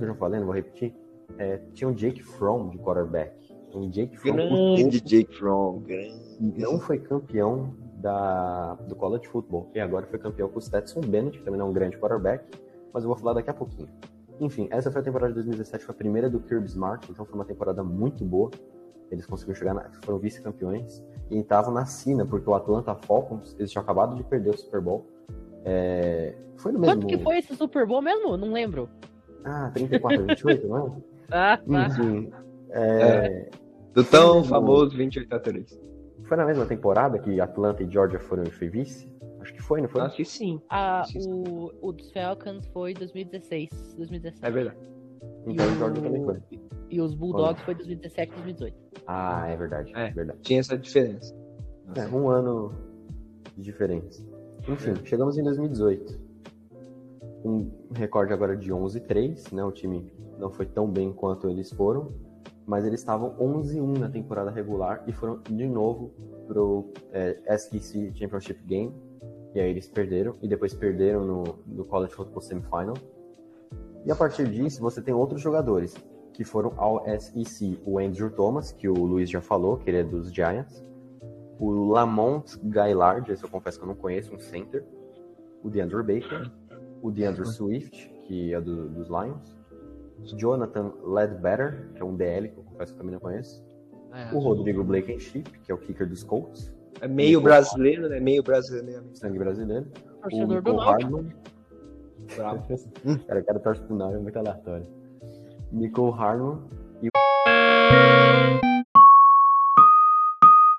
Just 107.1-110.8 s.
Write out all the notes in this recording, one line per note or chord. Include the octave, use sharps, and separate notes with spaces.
C#5 G#5
A#3 G#6 E7
C3 C4 B4 F6 A#6
C5
B3 G5
C#6
D#6
D#6